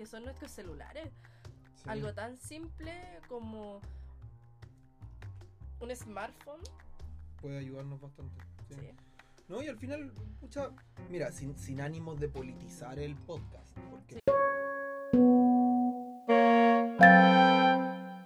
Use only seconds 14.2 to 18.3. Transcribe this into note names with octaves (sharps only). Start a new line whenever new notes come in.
C#5
B3
A#3 C#5
F#3 C4 A4 B4 F5 G5 A6